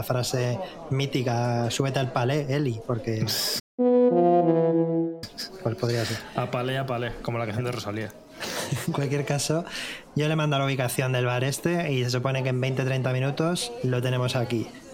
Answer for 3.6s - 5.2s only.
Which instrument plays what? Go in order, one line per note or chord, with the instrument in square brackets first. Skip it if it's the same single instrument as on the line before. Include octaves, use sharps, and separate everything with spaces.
[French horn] B3
F3
E3
E3